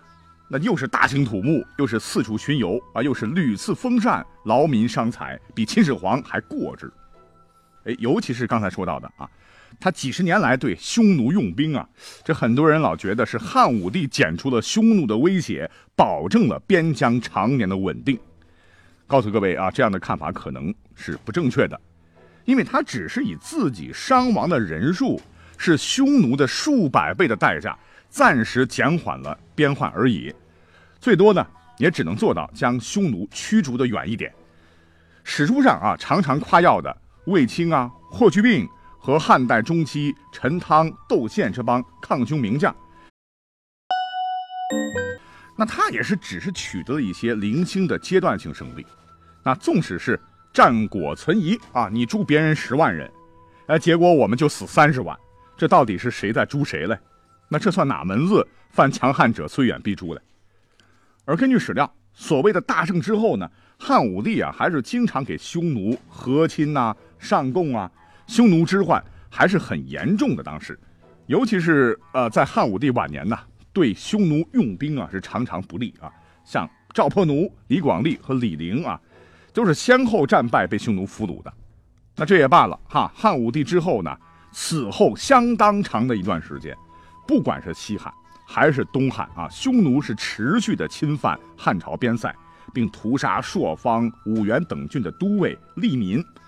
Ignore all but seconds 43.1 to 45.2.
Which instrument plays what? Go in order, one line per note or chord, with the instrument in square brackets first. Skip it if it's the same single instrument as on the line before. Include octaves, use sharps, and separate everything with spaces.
[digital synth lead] F#5
[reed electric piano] A3 D4 C5 [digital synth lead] A#6
[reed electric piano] F#2 B4 G6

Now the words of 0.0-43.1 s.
那又是大兴土木，又是四处巡游啊，又是屡次封禅，劳民伤财，比秦始皇还过之。哎，尤其是刚才说到的啊。他几十年来对匈奴用兵啊，这很多人老觉得是汉武帝剪除了匈奴的威胁，保证了边疆常年的稳定。告诉各位啊，这样的看法可能是不正确的，因为他只是以自己伤亡的人数是匈奴的数百倍的代价，暂时减缓了边患而已，最多呢也只能做到将匈奴驱逐的远一点。史书上啊常常夸耀的卫青啊、霍去病和汉代中期陈汤、窦宪这帮抗匈名将，